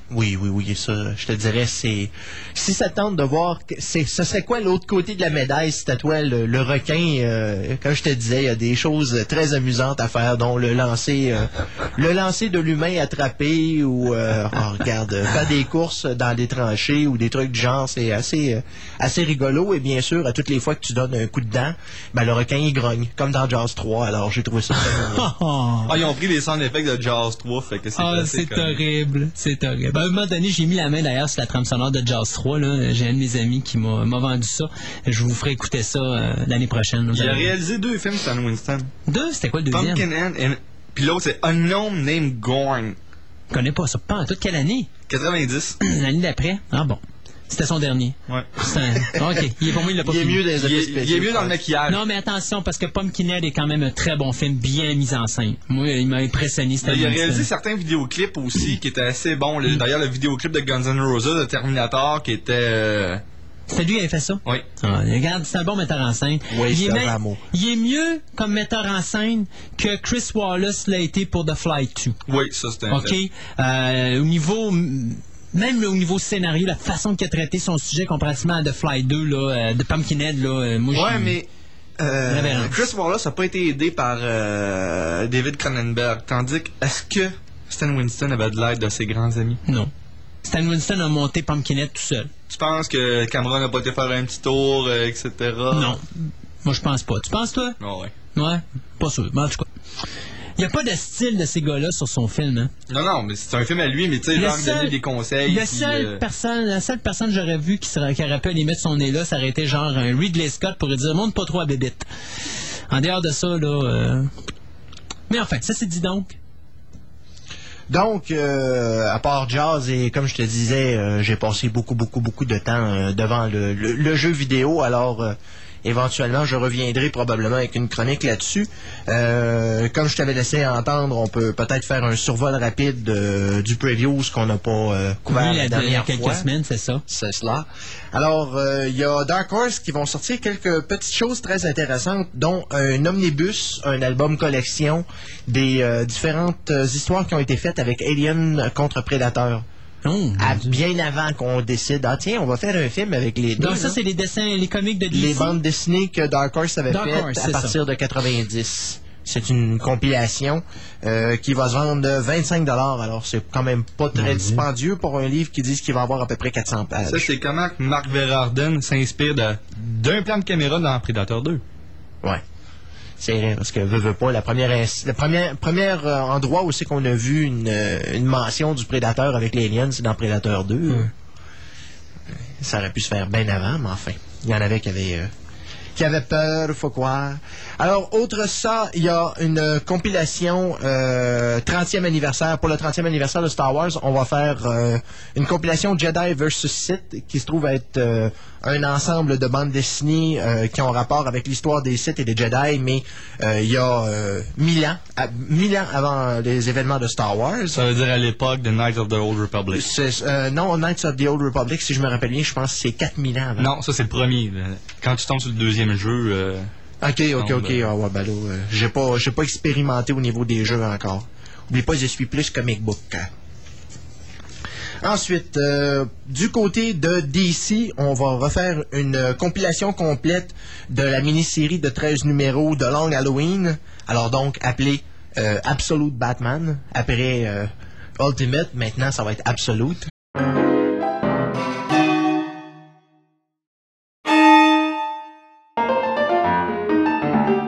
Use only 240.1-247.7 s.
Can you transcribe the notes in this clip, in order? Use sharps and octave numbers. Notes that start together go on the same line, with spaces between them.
F#2 C#3 C4 G6
G#3 C4 D#4 F4 G#4 B4
E4 E5 G5
B1 C3 E3 G#3 D5 C6
B2
D#3 F#4 D#5 A5
D#4 A5
A#3
C5
A5
D5
F4
F2
G#3
D#4
A5
D3
D2
G4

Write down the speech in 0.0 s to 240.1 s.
Oui, oui, oui, ça, je te dirais, c'est. Si ça tente de voir, c'est, ce serait quoi l'autre côté de la médaille si c'était toi le, le requin? euh, comme je te disais, il y a des choses très amusantes à faire, dont le lancer, euh, le lancer de l'humain attrapé ou, euh, oh, regarde, euh, faire des courses dans des tranchées ou des trucs du genre, c'est assez, euh, assez rigolo. Et bien sûr, à toutes les fois que tu donnes un coup de dent, ben le requin il grogne, comme dans Jaws 3. Alors j'ai trouvé ça. très mignon. Ah, ils ont pris les sound effects de Jaws 3, fait que c'est Ah, c'est connu. horrible, c'est horrible. Ben, à un moment donné, j'ai mis la main d'ailleurs sur la trame sonore de Jazz 3. là. J'ai un de mes amis qui m'a vendu ça. Je vous ferai écouter ça euh, l'année prochaine. Il a réalisé deux films, Stan Winston. Deux, c'était quoi le deuxième? Pumpkinhead et... Puis l'autre, c'est Unknown Name Gorn. Je connais pas ça. Pas en toute quelle année? 90. L'année d'après? Ah bon. C'était son dernier. Ouais. Un- OK. Il est, pour moi, il l'a pas Il est fini. mieux dans les Il est, spéciaux. il est mieux dans le maquillage. Non, mais attention, parce que Pumpkinhead est quand même un très bon film, bien mis en scène. Moi, il m'a impressionné. Il a réalisé certains vidéoclips aussi qui étaient assez bons. Le- D'ailleurs, le vidéoclip de Guns N' Roses de Terminator qui était... euh, C'est lui qui avait fait ça? Oui. Ah, regarde, c'est un bon metteur en scène. Waste il, est of me- ammo. il est mieux comme metteur en scène que Chris Wallace l'a été pour The Fly 2. Oui, ça c'était un OK? Euh, au niveau même là, au niveau scénario, la façon qu'il a traité son sujet comparativement à The Fly 2, là, euh, de Pumpkinhead, là, euh, moi, Ouais, j'ai- mais euh. Chris Wallace n'a pas été aidé par euh, David Cronenberg. Tandis que, est-ce que Stan Winston avait de l'aide de ses grands amis? Non. Stan Winston a monté Pumpkinhead tout seul. Tu penses que Cameron n'a pas été faire un petit tour, euh, etc.? Non. Moi, je pense pas. Tu penses, toi? Ah ouais. Ouais, pas sûr. Mais en tout cas, il n'y a pas de style de ces gars-là sur son film. Hein. Non, non, mais c'est un film à lui, mais tu sais, genre, donner des conseils. Le puis, seul euh, personne, la seule personne que j'aurais vu qui, serait, qui aurait pu aller mettre son nez là, ça aurait été genre un Ridley Scott pour dire monte pas trop à bébite. En dehors de ça, là. euh, Mais enfin, ça c'est dit donc. Donc, euh, à part jazz et comme je te disais, euh, j'ai passé beaucoup, beaucoup, beaucoup de temps euh, devant le, le- jeu vidéo. Alors, euh, éventuellement, je reviendrai probablement avec une chronique là-dessus. Euh, comme je t'avais laissé entendre, on peut peut-être faire un survol rapide euh, du preview, ce qu'on n'a pas euh, couvert Oui, la, la- dernière quelques fois. semaines, c'est ça. C'est cela. Alors, euh, il y a Dark Horse qui vont sortir quelques petites choses très intéressantes, dont un omnibus, un album collection des euh, différentes histoires qui ont été faites avec Alien contre Predator. À- bien avant qu'on décide, ah tiens, on va faire un film avec les deux. Donc ça c'est les dessins, les comics de DC. les bandes dessinées que Dark Horse avait Dark faites à c'est partir de 90. C'est une compilation euh, qui va se vendre de 25 Alors, c'est quand même pas très dispendieux pour un livre qui dit qu'il va avoir à peu près 400 pages. Ça, c'est comment que Mark Verarden s'inspire de- d'un plan de caméra dans Predator 2. Ouais. C'est vrai, parce que veux, veux pas, la première, le premier, premier euh, endroit où c'est qu'on a vu une, euh, une mention du prédateur avec les aliens, c'est dans Predator 2. Euh, Ça aurait pu se faire bien avant, mais enfin, il y en avait qui avaient, euh, qui avaient peur, faut croire. Alors, autre ça, il y a une euh, compilation euh, 30e anniversaire. Pour le 30e anniversaire de Star Wars, on va faire euh, une compilation Jedi versus Sith qui se trouve être euh, un ensemble de bandes dessinées euh, qui ont rapport avec l'histoire des Sith et des Jedi, mais euh, il y a euh, mille ans, à- mille ans avant les événements de Star Wars. Ça veut dire à l'époque de Knights of the Old Republic. Euh, non, Knights of the Old Republic, si je me rappelle bien, je pense que c'est 4000 ans avant. Non, ça c'est le premier. là. Quand tu tombes sur le deuxième jeu. euh, Ok, ok, ok. Ah ouais, ben là, euh, j'ai pas, j'ai pas expérimenté au niveau des jeux encore. Oublie pas, je suis plus comic book. Ensuite, euh, du côté de DC, on va refaire une euh, compilation complète de la mini-série de 13 numéros de Long Halloween. Alors donc, appelée euh, Absolute Batman. Après euh, Ultimate, maintenant, ça va être Absolute.